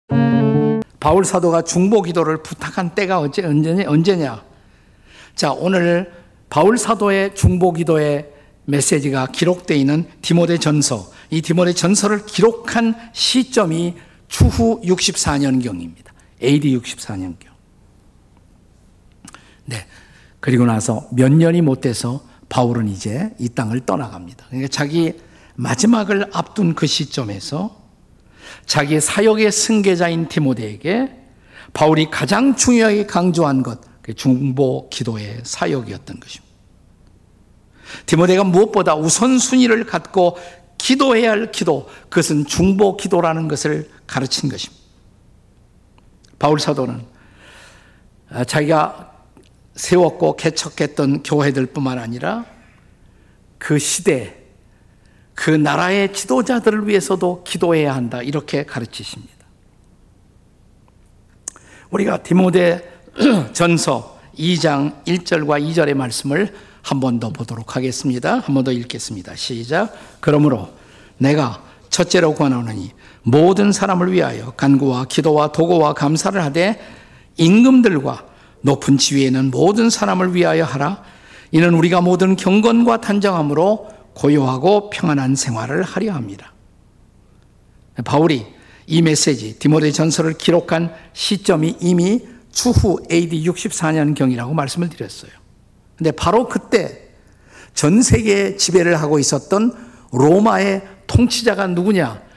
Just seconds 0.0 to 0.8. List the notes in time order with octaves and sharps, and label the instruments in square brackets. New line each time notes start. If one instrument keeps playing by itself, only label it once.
[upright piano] C#3 [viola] A#3
[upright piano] C#3
[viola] A3
[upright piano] D3